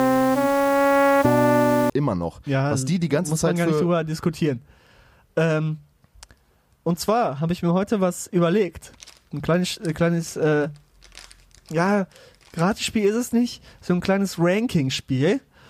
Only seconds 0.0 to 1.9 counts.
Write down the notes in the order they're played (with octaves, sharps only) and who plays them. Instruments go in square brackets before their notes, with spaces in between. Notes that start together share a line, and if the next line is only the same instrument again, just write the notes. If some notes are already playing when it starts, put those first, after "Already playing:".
Already playing: [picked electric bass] C3 [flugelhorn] C4
[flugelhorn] C#4
[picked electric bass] B2 [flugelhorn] D4